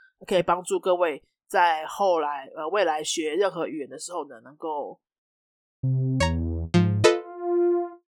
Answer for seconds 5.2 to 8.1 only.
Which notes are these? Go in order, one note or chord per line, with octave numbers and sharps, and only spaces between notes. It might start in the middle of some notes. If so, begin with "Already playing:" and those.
C3
E2 C#5 A#5
G#2 F3
F4 A4 B4 D#5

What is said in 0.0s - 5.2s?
可以帮助各位在后来呃未来学任何语言的时候呢，能够